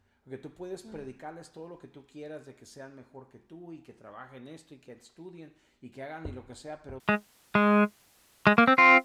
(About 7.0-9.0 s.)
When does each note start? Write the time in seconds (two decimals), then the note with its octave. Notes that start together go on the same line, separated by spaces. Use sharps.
7.09 G#3
7.55 G#3
8.47 G#3
8.58 A#3
8.67 C4
8.78 C4 F4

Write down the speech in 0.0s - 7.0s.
Porque tú puedes predicarles todo lo que tú quieras de que sean mejor que tú y que trabajen esto y que estudien y que hagan y lo que sea, pero